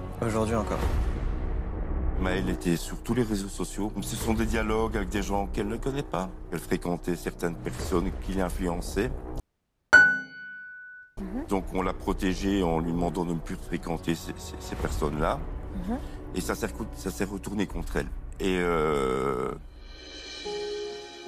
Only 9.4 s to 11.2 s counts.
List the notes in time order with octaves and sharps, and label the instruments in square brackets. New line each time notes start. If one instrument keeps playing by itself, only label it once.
[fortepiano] F#6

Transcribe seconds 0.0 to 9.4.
Aujourd'hui encore. Maëlle était sur tous les réseaux sociaux. Ce sont des dialogues avec des gens qu'elle ne connaît pas. Elle fréquentait certaines personnes qui l'influençaient.